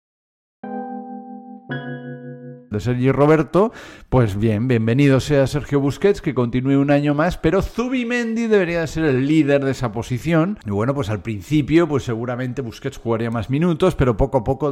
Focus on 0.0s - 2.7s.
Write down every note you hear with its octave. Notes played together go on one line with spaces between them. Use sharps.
G#3 B3 G5
C#3 B3 F4 B4 F#6 G#6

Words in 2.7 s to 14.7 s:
de Sergio Roberto, pues bien, bienvenido sea Sergio Busquets, que continúe un año más, pero Zubimendi debería de ser el líder de esa posición. Y bueno, pues al principio, pues seguramente Busquets jugaría más minutos, pero poco a poco